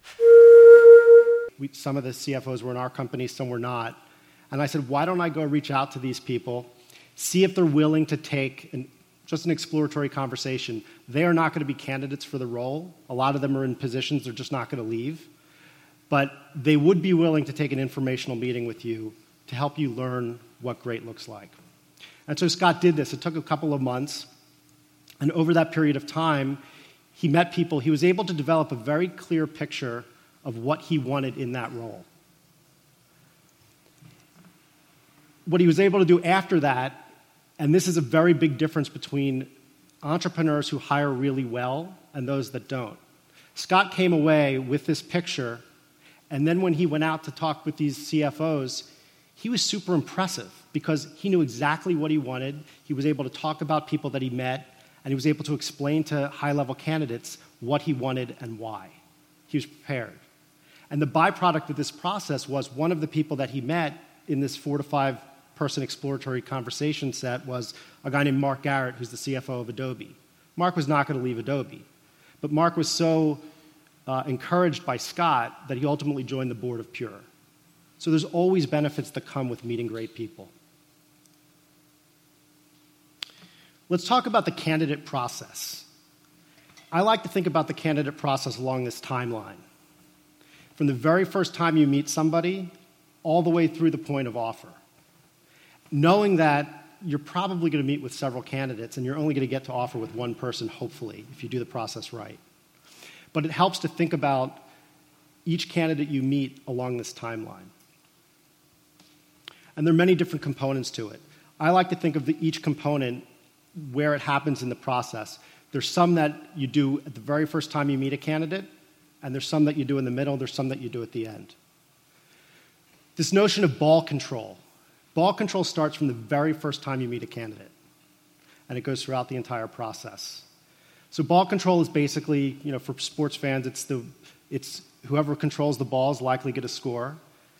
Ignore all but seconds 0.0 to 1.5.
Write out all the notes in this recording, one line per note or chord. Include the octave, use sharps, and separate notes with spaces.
A#4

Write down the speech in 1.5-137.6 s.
We, some of the CFOs were in our company, some were not. And I said, why don't I go reach out to these people, see if they're willing to take an, just an exploratory conversation. They are not going to be candidates for the role. A lot of them are in positions they're just not going to leave. But they would be willing to take an informational meeting with you to help you learn what great looks like. And so Scott did this. It took a couple of months. And over that period of time, he met people. He was able to develop a very clear picture of what he wanted in that role. What he was able to do after that, and this is a very big difference between entrepreneurs who hire really well and those that don't. Scott came away with this picture, and then when he went out to talk with these CFOs, he was super impressive because he knew exactly what he wanted. He was able to talk about people that he met, and he was able to explain to high level candidates what he wanted and why. He was prepared. And the byproduct of this process was one of the people that he met in this four to five person exploratory conversation set was a guy named Mark Garrett, who's the CFO of Adobe. Mark was not going to leave Adobe, but Mark was so uh, encouraged by Scott that he ultimately joined the board of Pure. So there's always benefits that come with meeting great people. Let's talk about the candidate process. I like to think about the candidate process along this timeline. From the very first time you meet somebody, all the way through the point of offer. Knowing that you're probably going to meet with several candidates and you're only going to get to offer with one person, hopefully, if you do the process right. But it helps to think about each candidate you meet along this timeline. And there are many different components to it. I like to think of the, each component where it happens in the process. There's some that you do at the very first time you meet a candidate, and there's some that you do in the middle, there's some that you do at the end. This notion of ball control. Ball control starts from the very first time you meet a candidate, and it goes throughout the entire process. So ball control is basically, you know, for sports fans, it's the it's whoever controls the ball is likely to get a score.